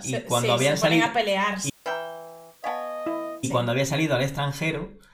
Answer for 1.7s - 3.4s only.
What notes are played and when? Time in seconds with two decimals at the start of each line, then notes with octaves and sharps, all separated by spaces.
1.86 E3 B4 E5 G5 A#5
2.64 B3 C#5 D#5 F5 G#5 A5
3.06 E4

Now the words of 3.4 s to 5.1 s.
y cuando había salido al extranjero,